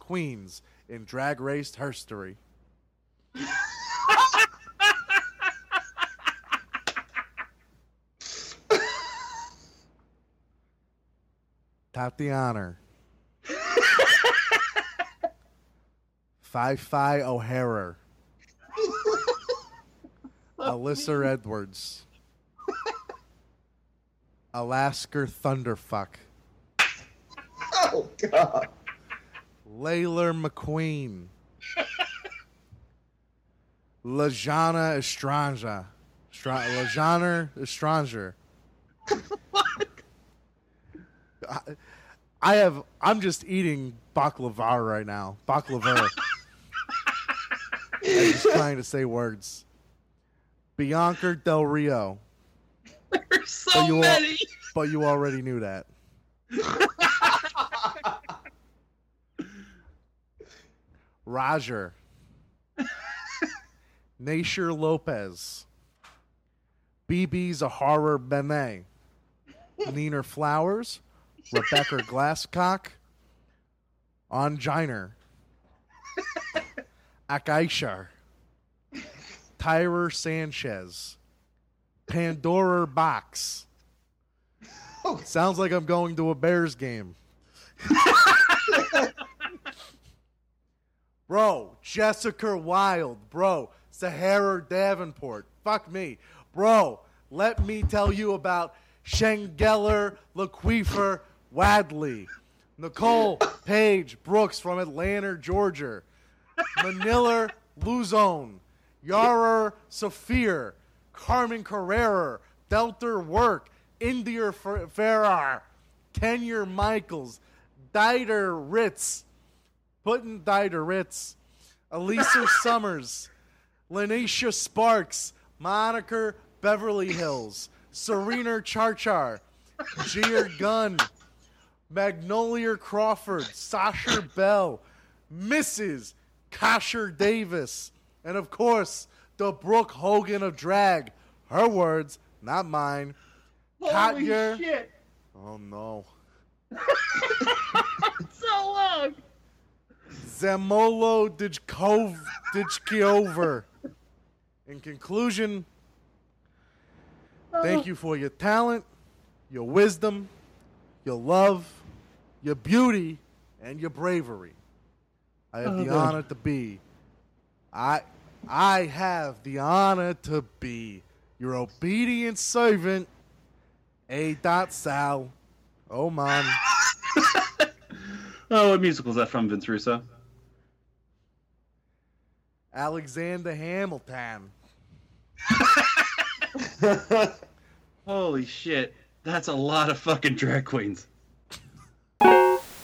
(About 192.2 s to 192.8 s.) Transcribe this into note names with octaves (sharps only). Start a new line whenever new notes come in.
F#4 C5 G#5 A#5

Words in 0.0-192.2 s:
queens in drag race history. Tatianna. Phi Phi O'Hara. Alyssa Edwards. Alaska Thunderfuck. Oh God. Laila McQueen. Laganja Estranja. Stra- Lajana Estranger. I, I have. I'm just eating baklava right now. Baklava. I'm just trying to say words. Bianca Del Rio. There's so But you al- many. but you already knew that. Raja. Naysha Lopez. BeBe Zahara Benet. Nina Flowers. Rebecca Glasscock. Ongina. Akashia. Tyler Sanchez. Pandora Boxx. Oh. Sounds like I'm going to a Bears game. bro, Jessica Wild. Bro, Sahara Davenport. Fuck me. Bro, let me tell you about Shangela Laquifa Wadley. Nicole Paige Brooks from Atlanta, Georgia. Manila Luzon. Yara Sofia. Carmen Carrera. Delta Work. India Fer- Ferrah. Kenya Michaels. Dida Ritz. Putin Dida Ritz. Alisa Summers. Lineysha Sparx. Monica Beverly Hillz. Serena ChaCha. Gia Gunn. Magnolia Crawford. Sasha Belle. Mrs. Kasha Davis. And of course, the Brooke Hogan of drag. Her words, not mine. Holy Katya- shit! Oh no. So long. Zamolo Dijkov Dijkiover. In conclusion, uh-huh. thank you for your talent, your wisdom, your love, your beauty, and your bravery. I have Oh, the good. honor to be. I I have the honor to be your obedient servant, A. Dot Sal. Oh man. Oh, what musical is that from, Vince Russo? Alexander Hamilton. Holy shit. That's a lot of fucking drag queens.